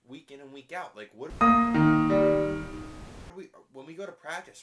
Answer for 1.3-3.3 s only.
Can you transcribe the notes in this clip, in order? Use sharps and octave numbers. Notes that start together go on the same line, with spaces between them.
A#3 D#6
D#3
G3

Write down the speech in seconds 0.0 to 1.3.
week in and week out. Like, what